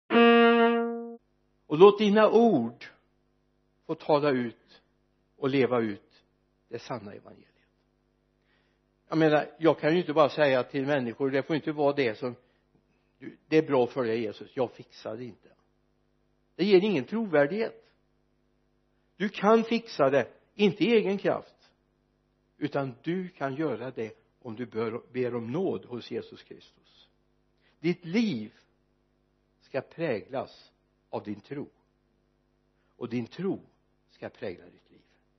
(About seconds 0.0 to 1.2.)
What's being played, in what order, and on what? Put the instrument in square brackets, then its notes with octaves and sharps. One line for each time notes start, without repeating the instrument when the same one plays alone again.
[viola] A#3